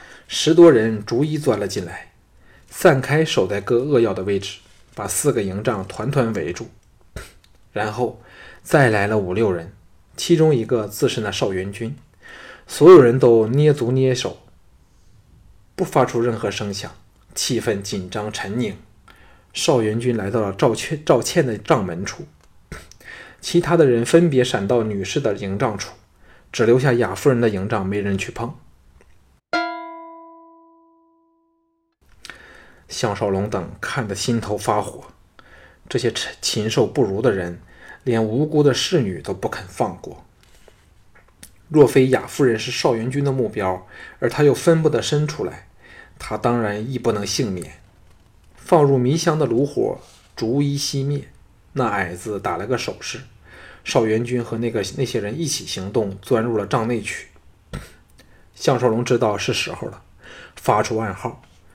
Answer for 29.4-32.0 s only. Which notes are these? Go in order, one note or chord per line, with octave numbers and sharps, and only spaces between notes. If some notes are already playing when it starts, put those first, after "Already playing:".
E4 F5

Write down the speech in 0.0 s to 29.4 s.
十多人逐一钻了进来，散开守在各扼要的位置，把四个营帐团团围住。然后再来了五六人，其中一个自是那少元军。所有人都捏足捏手，不发出任何声响，气氛紧张沉凝。少元军来到了赵倩赵倩的帐门处，其他的人分别闪到女士的营帐处，只留下雅夫人的营帐没人去碰。